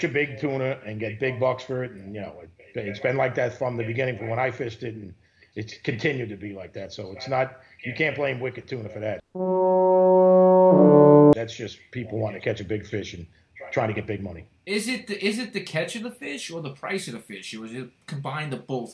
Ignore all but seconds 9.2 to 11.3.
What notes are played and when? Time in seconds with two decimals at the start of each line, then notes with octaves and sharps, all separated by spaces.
9.37 F#3
10.74 D3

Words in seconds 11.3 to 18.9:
That's just people wanting to catch a big fish and trying to get big money. Is it the, is it the catch of the fish or the price of the fish, or is it combined of both?